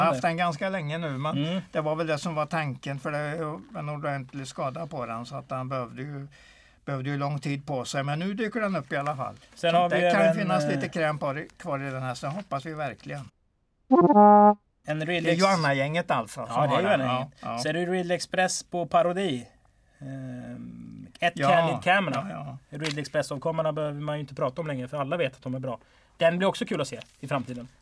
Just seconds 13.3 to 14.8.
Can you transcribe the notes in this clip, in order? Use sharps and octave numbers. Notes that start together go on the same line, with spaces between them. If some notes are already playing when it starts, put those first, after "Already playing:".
C4
F4
F3
D4
G#3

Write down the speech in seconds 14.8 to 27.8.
En det är Joanna-gänget alltså. Ja, det är Joanna-gänget. Ja, ja. Så är det Ridley Express på parodi. Ehm, ett ja, Candid Camera. Ja, ja. Ridley Express-avkommarna behöver man ju inte prata om längre för alla vet att de är bra. Den blir också kul att se i framtiden.